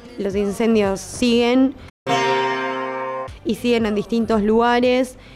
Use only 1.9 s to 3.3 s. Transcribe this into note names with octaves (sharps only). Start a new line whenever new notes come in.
C3 A#3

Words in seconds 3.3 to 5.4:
y siguen en distintos lugares.